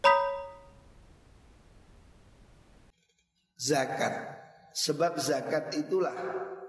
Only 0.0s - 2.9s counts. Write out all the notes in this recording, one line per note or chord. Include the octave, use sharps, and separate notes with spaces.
C#5 A#5 B5 D#6 G6 B6